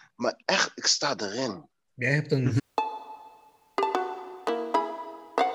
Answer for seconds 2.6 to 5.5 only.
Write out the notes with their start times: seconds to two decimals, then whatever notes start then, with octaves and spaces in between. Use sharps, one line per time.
2.78 A5
3.78 G4 A5
3.95 F#4
4.47 A#3 E4
4.74 E4 G#4 B5
5.38 C5 F5 F#5